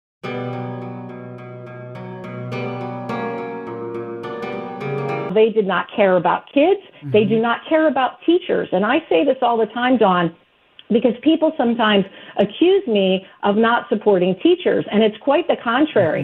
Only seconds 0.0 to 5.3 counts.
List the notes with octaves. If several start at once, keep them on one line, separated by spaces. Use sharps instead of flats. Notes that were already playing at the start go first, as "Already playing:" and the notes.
B2 G3 B3
F#3
F#3
B2
B2
B2
F#3
B2
F#3 G3 B3
F#3
F#3 A#3 C#4
F#3
A#2
A#2
F#3 B3 D4
G3 B3
F#3
C#3 G3
A#3
E3 G3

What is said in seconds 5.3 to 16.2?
they did not care about kids, mm-hmm. they do not care about teachers. And I say this all the time, Dawn because people sometimes accuse me of not supporting teachers, and it's quite the contrary.